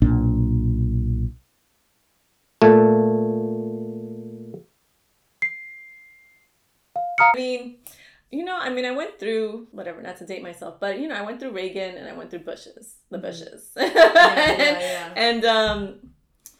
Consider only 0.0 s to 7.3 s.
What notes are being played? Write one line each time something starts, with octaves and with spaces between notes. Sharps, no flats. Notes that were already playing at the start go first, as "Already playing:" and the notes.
B1 A#2 D4
A#2 A3
C7
F5
F5 A#5 D#6 F6 C#7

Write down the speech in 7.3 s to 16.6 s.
mean, you know, I mean, I went through whatever, not to date myself, but you know, I went through Reagan and I went through Bushes, the Mhm. Bushes. yeah, yeah, yeah. and um